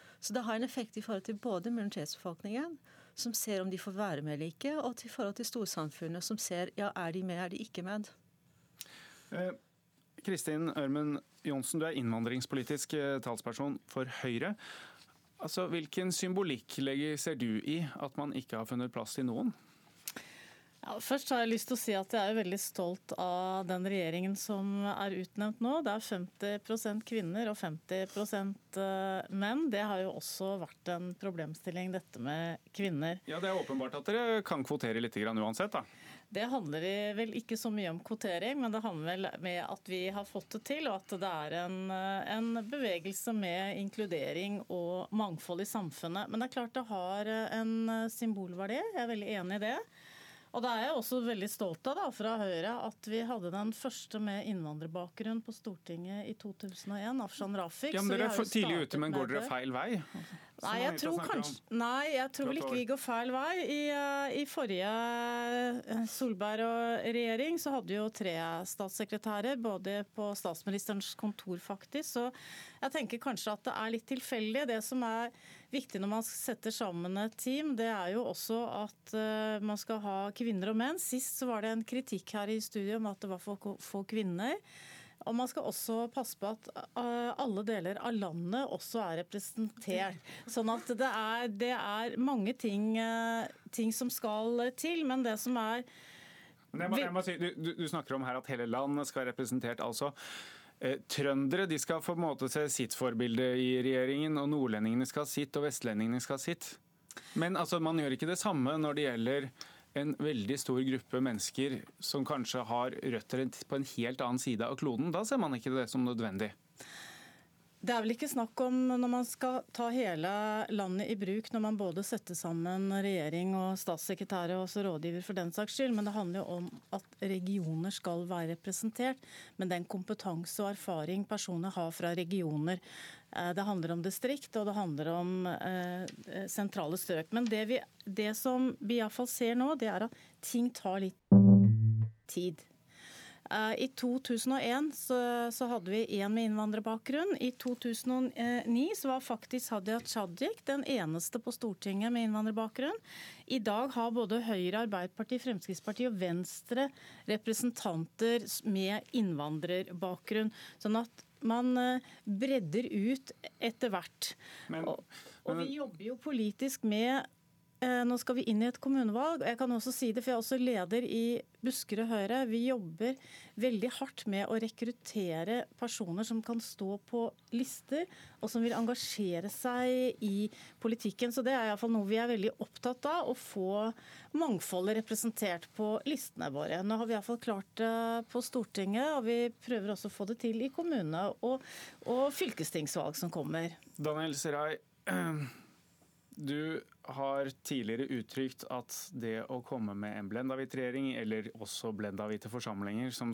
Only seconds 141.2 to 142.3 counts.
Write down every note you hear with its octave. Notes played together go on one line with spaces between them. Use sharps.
A2 G3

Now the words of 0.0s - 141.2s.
Så det har en effekt i forhold til både minoritetsbefolkningen som ser om de får være med eller ikke, og til forhold til storsamfunnet, som ser ja, er de med, er de ikke med. Eh, Kristin Ørmen Johnsen, du er innvandringspolitisk eh, talsperson for Høyre. Altså, hvilken symbolikk ser du i at man ikke har funnet plass til noen? Ja, først har jeg lyst til å si at jeg er veldig stolt av den regjeringen som er utnevnt nå. Det er 50% kvinner og 50 eh, menn. Det har jo også vært en problemstilling, dette med kvinner. Ja, Det er åpenbart at dere kan kvotere litt uansett, da. Det handler vel ikke så mye om kvotering, men det handler vel med at vi har fått det til, og at det er en, eh, en bevegelse med inkludering og mangfold i samfunnet. Men det er klart det har en symbolverdi, jeg er veldig enig i det. Og det er jeg også veldig stolt av da, fra Høyre at vi hadde den første med innvandrerbakgrunn på Stortinget i 2001, Afshan Rafiq. Ja, men Dere er tidlig ute, men går dere feil vei? Nei, jeg tror, kanskje, nei, jeg tror vel ikke vi går feil vei. I, eh, I, forrige eh, Solberg-regjering så hadde jo tre statssekretærer, både på statsministerens kontor, faktisk. Så jeg tenker kanskje at det er litt tilfeldig. Det som er viktig når man setter sammen et team, det er jo også at uh, man skal ha kvinner og menn. Sist så var det en kritikk her i studio om at det var for få kvinner. Og man skal også passe på at eh, alle deler av landet også er representert. Sånn at det er, det er mange ting, eh, ting, som skal til. Men det som er jeg må, jeg må si, du, du, snakker om her at hele landet skal være representert. altså. Eh, trøndere de skal få måte se sitt forbilde i regjeringen, og nordlendingene skal ha sitt, og vestlendingene skal ha sitt. Men altså, man gjør ikke det samme når det gjelder en veldig stor gruppe mennesker som kanskje har røtter på en helt annen side av kloden. Da ser man ikke det som nødvendig. Det er vel ikke snakk om når man skal ta hele landet i bruk, når man både setter sammen regjering og statssekretære og også rådgiver for den saks skyld, men det handler jo om at regioner skal være representert. Men den kompetanse og erfaring personer har fra regioner. Eh, det handler om distrikt, og det handler om eh, sentrale strøk. Men det, vi, det som vi iallfall ser nå, det er at ting tar litt